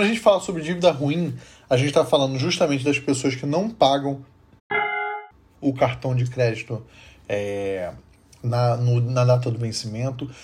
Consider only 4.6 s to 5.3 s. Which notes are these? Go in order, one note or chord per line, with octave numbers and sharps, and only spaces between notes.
G#4 F5 F#5